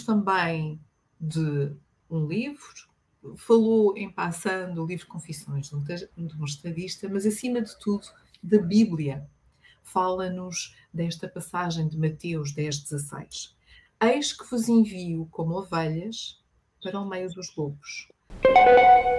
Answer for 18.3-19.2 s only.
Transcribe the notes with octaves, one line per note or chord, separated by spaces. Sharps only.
C5
F#5
B4
F#5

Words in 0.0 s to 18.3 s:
também de um livro, falou em passando o livro Confissões de um estadista, mas acima de tudo da Bíblia. Fala-nos desta passagem de Mateus 10, 16. Eis que vos envio como ovelhas para o meio dos lobos.